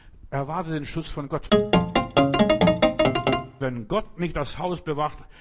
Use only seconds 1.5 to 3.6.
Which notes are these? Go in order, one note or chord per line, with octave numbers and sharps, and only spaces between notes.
G#3 G#4
F2 F4
C4 F4
C#3 F4
F4
G#3
D#4
F2
D#4
C4 D#4
D#4
C3
F4
C3
F4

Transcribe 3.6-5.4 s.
Wenn Gott nicht das Haus bewacht,